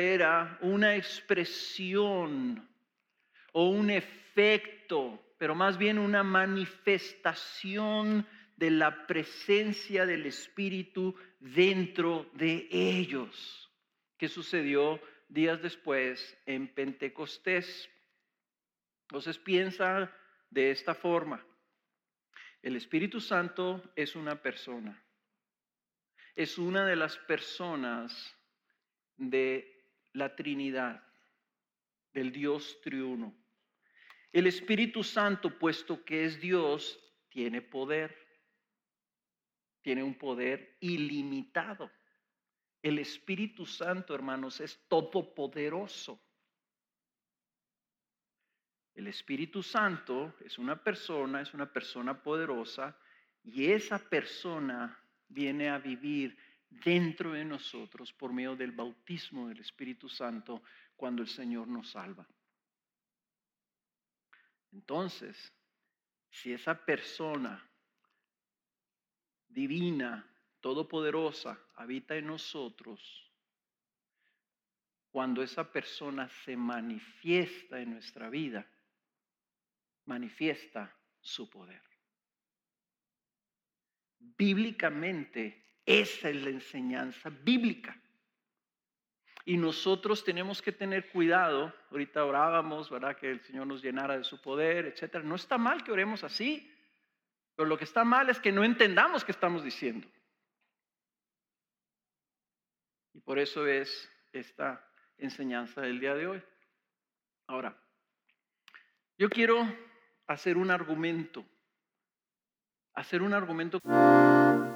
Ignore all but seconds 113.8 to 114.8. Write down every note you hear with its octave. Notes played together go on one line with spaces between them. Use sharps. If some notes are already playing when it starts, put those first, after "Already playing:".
C3 A#3 D4 F4